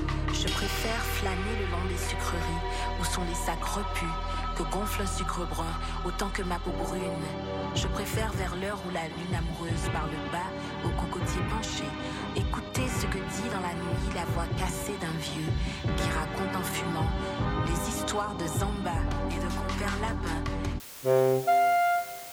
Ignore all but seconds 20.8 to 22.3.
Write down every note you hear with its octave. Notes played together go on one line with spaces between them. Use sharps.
C3
F5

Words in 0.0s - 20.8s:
Je préfère flâner le long des sucreries où sont les sacs repus que gonfle un sucre brun autant que ma peau brune. Je préfère vers l'heure où la lune amoureuse parle bas au cocotier penché, écouter ce que dit dans la nuit la voix cassée d'un vieux qui raconte en fumant les histoires de Zamba et de compère Lapin